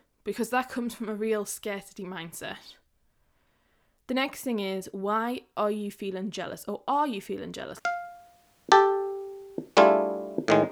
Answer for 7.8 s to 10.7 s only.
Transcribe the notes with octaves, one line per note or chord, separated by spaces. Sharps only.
F5
G4 A4 A5
G3 A3 D4 E4 F4 G#4
A2 D#3 G#3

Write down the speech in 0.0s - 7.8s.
Because that comes from a real scarcity mindset. The next thing is why are you feeling jealous or are you feeling jealous?